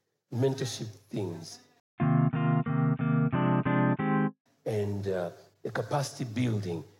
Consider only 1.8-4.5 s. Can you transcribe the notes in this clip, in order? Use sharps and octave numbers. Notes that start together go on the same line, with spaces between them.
C3 D#3 A#3 F4
C3 D#3 A#3 F4
C3 D#3 A#3
C3 D#3 A#3
C3 F3 G#3 D4
C3 F3 G#3 D4
D#3 G#3 C4 G4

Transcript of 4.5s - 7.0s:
and uh, capacity building